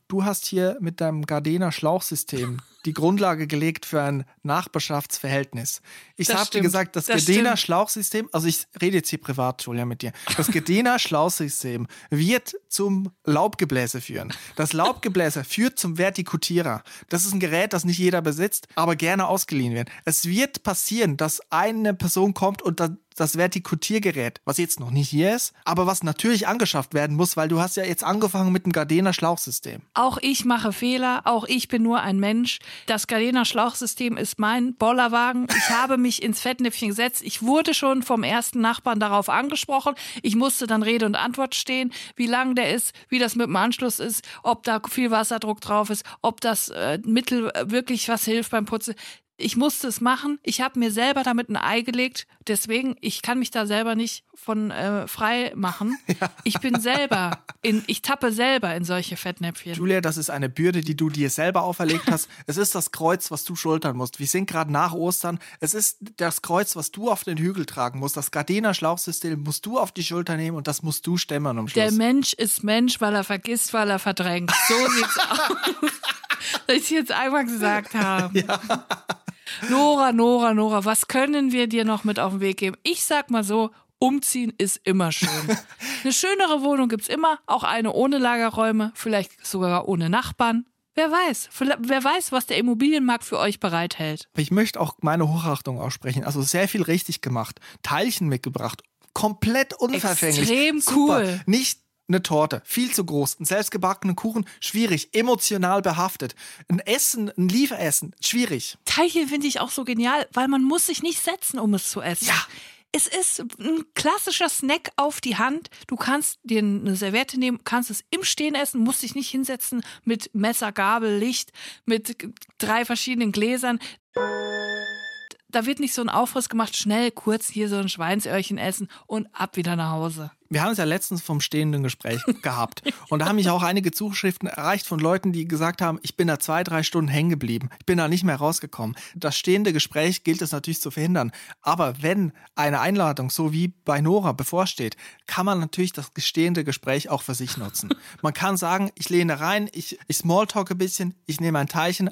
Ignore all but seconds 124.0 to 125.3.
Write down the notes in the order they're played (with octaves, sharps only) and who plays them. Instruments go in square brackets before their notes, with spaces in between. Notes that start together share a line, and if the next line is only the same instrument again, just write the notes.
[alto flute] G#3 [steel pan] B4 [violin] A6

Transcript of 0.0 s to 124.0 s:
Du hast hier mit deinem Gardena Schlauchsystem die Grundlage gelegt für ein Nachbarschaftsverhältnis. Ich habe dir gesagt, das, Das Gardena. Schlauchsystem, also ich rede jetzt hier privat, Julia, mit dir. Das Gardena Schlauchsystem wird zum Laubgebläse führen. Das Laubgebläse führt zum Vertikutierer. Das ist ein Gerät, das nicht jeder besitzt, aber gerne ausgeliehen wird. Es wird passieren, dass eine Person kommt und dann das Vertikutiergerät, was jetzt noch nicht hier ist, aber was natürlich angeschafft werden muss, weil du hast ja jetzt angefangen mit dem Gardena Schlauchsystem. Auch ich mache Fehler, auch ich bin nur ein Mensch. Das Gardena Schlauchsystem ist mein Bollerwagen. Ich habe mich ins Fettnäpfchen gesetzt. Ich wurde schon vom ersten Nachbarn darauf angesprochen. Ich musste dann Rede und Antwort stehen, wie lang der ist, wie das mit dem Anschluss ist, ob da viel Wasserdruck drauf ist, ob das äh, Mittel äh, wirklich was hilft beim Putzen. Ich musste es machen. Ich habe mir selber damit ein Ei gelegt. Deswegen, ich kann mich da selber nicht von äh, frei machen. Ich bin selber in, ich tappe selber in solche Fettnäpfchen. Julia, das ist eine Bürde, die du dir selber auferlegt hast. es ist das Kreuz, was du schultern musst. Wir sind gerade nach Ostern. Es ist das Kreuz, was du auf den Hügel tragen musst. Das Gardena Schlauchsystem musst du auf die Schulter nehmen und das musst du stemmen am Der Schluss. Mensch ist Mensch, weil er vergisst, weil er verdrängt. So sieht's aus. Dass ich jetzt einmal gesagt habe. Nora, Nora, Nora, was können wir dir noch mit auf den Weg geben? Ich sag mal so, umziehen ist immer schön. Eine schönere Wohnung gibt's immer, auch eine ohne Lagerräume, vielleicht sogar ohne Nachbarn. Wer weiß, wer weiß, was der Immobilienmarkt für euch bereithält. Ich möchte auch meine Hochachtung aussprechen. Also sehr viel richtig gemacht. Teilchen mitgebracht. Komplett unverfänglich. Extrem Super. cool. Nicht eine Torte, viel zu groß. Ein selbstgebackenen Kuchen, schwierig. Emotional behaftet. Ein Essen, ein Lieferessen, schwierig. Teilchen finde ich auch so genial, weil man muss sich nicht setzen, um es zu essen. Ja. Es ist ein klassischer Snack auf die Hand. Du kannst dir eine Serviette nehmen, kannst es im Stehen essen, musst dich nicht hinsetzen mit Messer, Gabel, Licht, mit drei verschiedenen Gläsern.